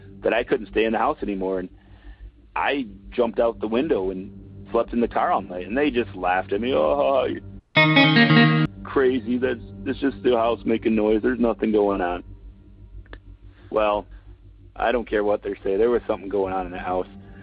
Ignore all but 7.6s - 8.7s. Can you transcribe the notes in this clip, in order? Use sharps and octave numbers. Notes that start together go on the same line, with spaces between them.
D#3 D#4
C#4
D#3
A#3
D#3
A#3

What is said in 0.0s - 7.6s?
that I couldn't stay in the house anymore. And I jumped out the window and slept in the car all night. And they just laughed at me. Oh, you're